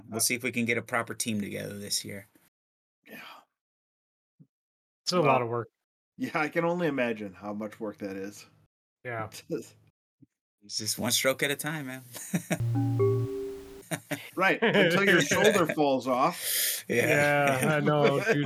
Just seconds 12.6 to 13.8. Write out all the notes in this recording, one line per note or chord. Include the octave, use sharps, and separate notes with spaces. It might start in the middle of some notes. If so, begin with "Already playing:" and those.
Already playing: A#2
C#4
A2 G4
A#2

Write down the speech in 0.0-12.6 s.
We'll see if we can get a proper team together this year. Yeah. It's a Well- lot of work. Yeah, I can only imagine how much work that is. Yeah. It's just one stroke at a time, man.